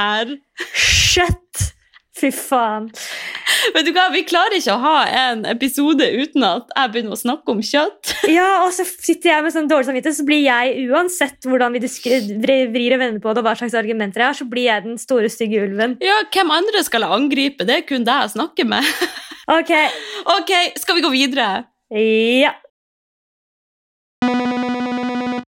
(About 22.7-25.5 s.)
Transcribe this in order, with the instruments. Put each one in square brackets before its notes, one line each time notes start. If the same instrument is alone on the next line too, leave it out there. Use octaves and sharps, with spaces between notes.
[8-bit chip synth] B3